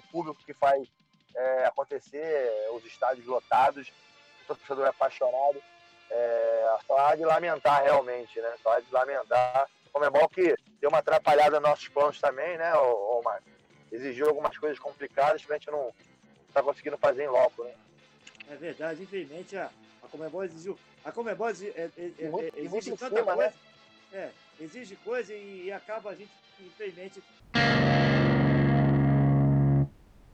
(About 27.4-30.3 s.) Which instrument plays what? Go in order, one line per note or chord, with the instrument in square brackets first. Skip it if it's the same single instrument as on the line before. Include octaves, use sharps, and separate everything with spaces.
[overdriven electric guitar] C#2 A#3